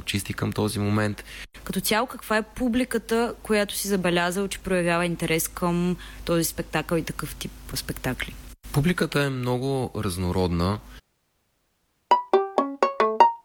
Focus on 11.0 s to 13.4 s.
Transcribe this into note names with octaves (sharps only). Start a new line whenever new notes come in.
B5
G4
C#4
C#5
A3
A#5